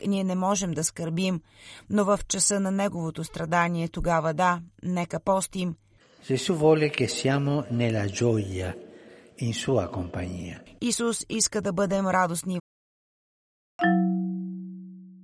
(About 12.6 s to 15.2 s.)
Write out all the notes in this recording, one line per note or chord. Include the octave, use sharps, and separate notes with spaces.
F#3 E4 F5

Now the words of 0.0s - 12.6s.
ние не можем да скърбим, но в часа на неговото страдание тогава да, нека постим. Gesù vuole che siamo nella gioia in sua compagnia. Исус иска да бъдем радостни